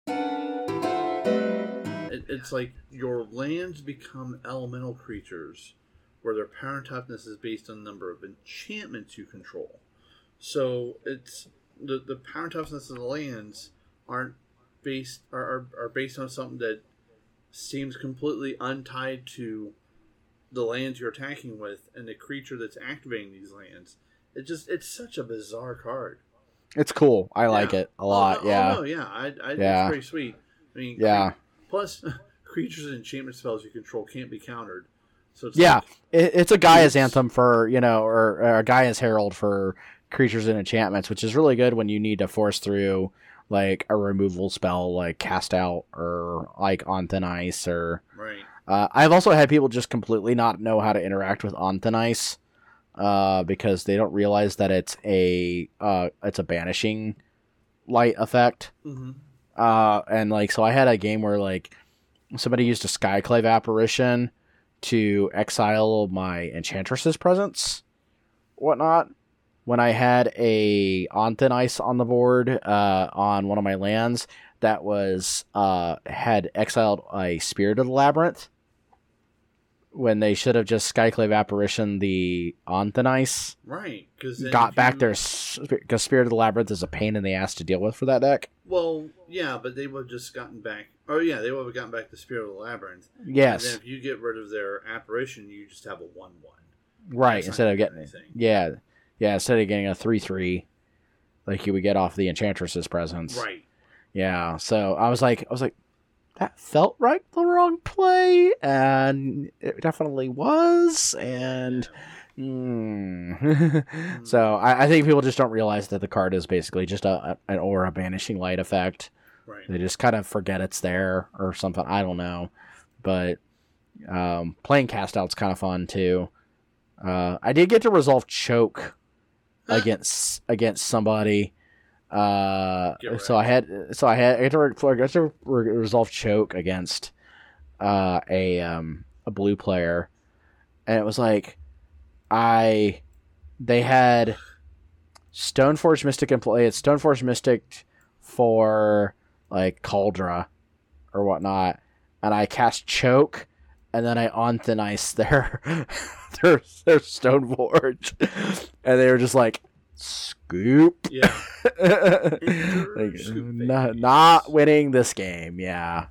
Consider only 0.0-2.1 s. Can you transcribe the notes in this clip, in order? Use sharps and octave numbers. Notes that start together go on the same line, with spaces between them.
C#4 D4 A#4 B4 F#5 A5
D#2 E4 G4
D#4 F4 A4 C5 E5 F#5
F#3 G3 A3 C4 B4 D#5
E3 D#4 E4